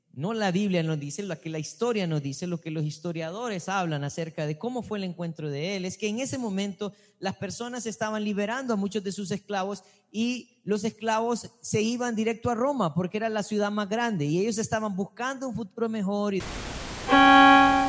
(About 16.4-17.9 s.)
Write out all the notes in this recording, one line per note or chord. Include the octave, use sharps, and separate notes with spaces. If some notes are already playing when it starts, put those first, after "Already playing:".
C#4 G5